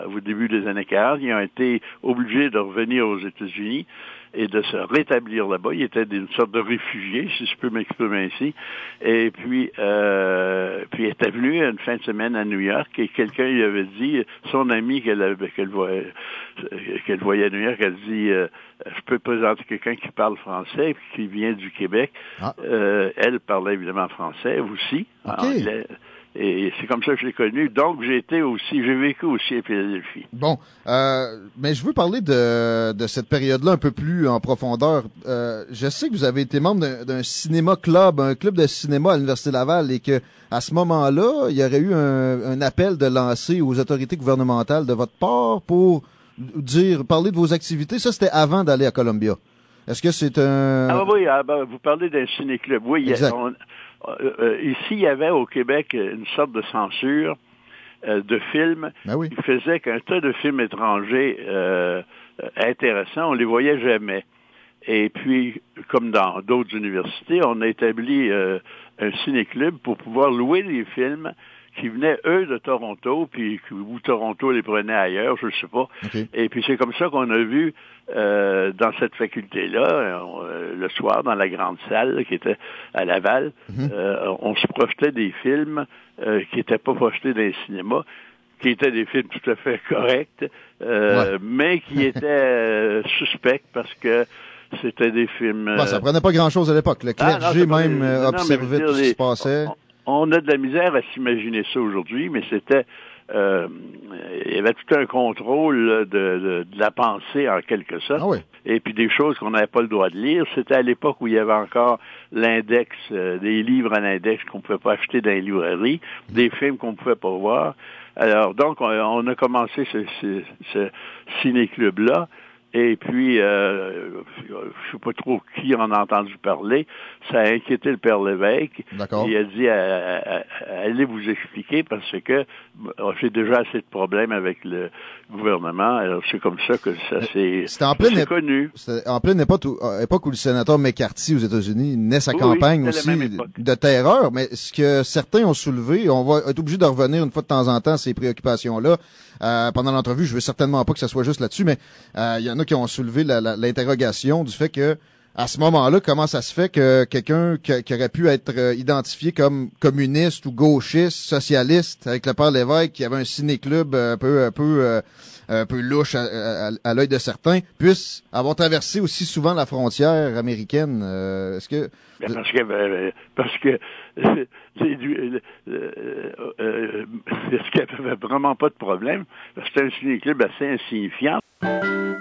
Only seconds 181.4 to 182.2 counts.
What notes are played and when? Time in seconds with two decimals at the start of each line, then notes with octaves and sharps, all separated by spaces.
181.63 F#3 E4 A4 D5 G5 G6
181.82 G3 D4 E4 F6 B6